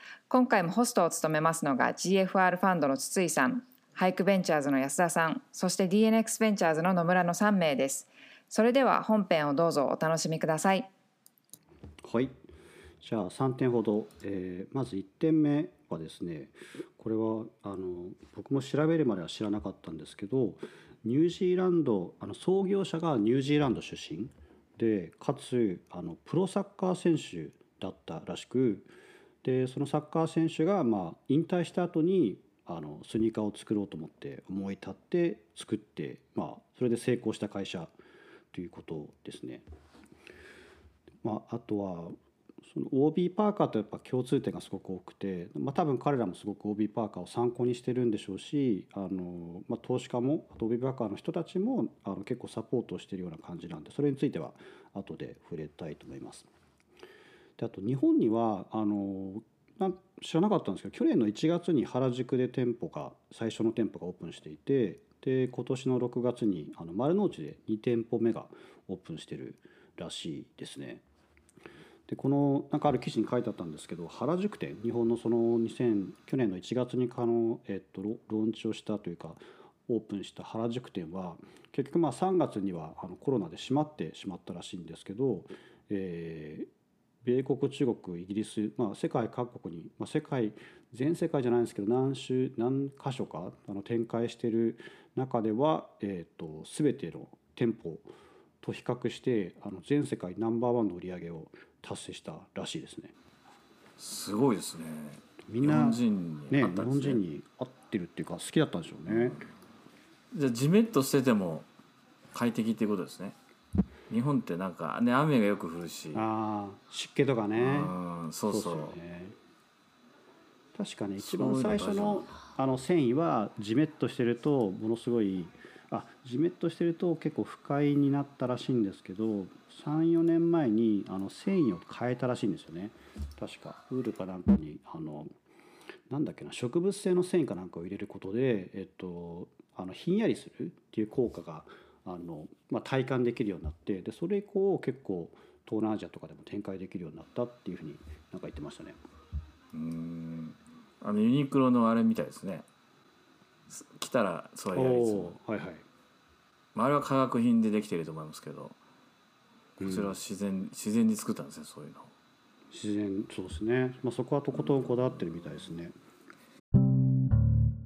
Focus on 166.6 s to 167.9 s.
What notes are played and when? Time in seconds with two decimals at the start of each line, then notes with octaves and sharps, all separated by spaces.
166.74 C3 G3 B3 C4
167.31 D2 A2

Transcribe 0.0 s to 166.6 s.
今回もホストを務めますのが GFR ファンドの筒井さん HIKE Ventures の安田さんそして DNX ベンチャーズの野村の3名です。それでは本編をどうぞお楽しみください。はい。じゃあ3点ほど、えーまず1点目はですね これはあの僕も調べるまでは知らなかったんですけどニュージーランドあの創業者がニュージーランド出身でかつあのプロサッカー選手だったらしくでそのサッカー選手が、まあ、引退した後にあのスニーカーを作ろうと思って思い立って作って、まあ、それで成功した会社ということですね。まあ、あとは その OB パーカーとやっぱ共通点がすごく多くて、まあ、多分彼らもすごく OB パーカーを参考にしてるんでしょうしあの、まあ、投資家もあと OB パーカーの人たちもあの結構サポートをしてるような感じなんでそれについては 後で触れたいと思います。であと日本にはあのな 知らなかったんですけど去年の1月に原宿で店舗が最初の店舗がオープンしていてで今年の6月にあの丸の内で2店舗目が オープンしてるらしいですね。でこのなんかある記事に書いてあったんですけど原宿店日本のその2000去年の1月にかの、えっと、ロローンチをしたというか オープンした原宿店は 結局まあ3月にはあのコロナで閉まってしまったらしいんですけど、えー米国中国イギリス、まあ、世界各国に、まあ、世界全世界じゃないんですけど何種何箇所かあの展開している中では、えー、と全ての店舗と比較してあの全世界ナンバーワンの売り上げを達成したらしいですね。すごいですね。みんな日本人にね。日本人に合ってるっていうか好きだったんでしょうね。じゃあジメッとしてても快適っていうことですね。日本ってなんかね雨がよく降るし。ああ湿気とかね。うんそうそう。っすよね。確かに一番最初のあの繊維はジメッとしてるとものすごいあジメッとしてると結構不快になったらしいんですけど 34年前にあの繊維を変えたらしいんですよね。確かウールかなんかにあのなんだっけな植物性の繊維かなんかを入れることで、えっと、あのひんやりするっていう効果があの、まあ、体感できるようになってでそれ以降結構東南アジアとかでも展開できるようになったっていうふうになんか言ってましたね。うん。あのユニクロのあれみたいですね。来たらそれやりはいはい。まああれは化学品でできてると思いますけどこうん。ちらは自然、自然に作ったんですねそういうの。自然そうですね、まあ、そこはとことんこだわってるみたいですね。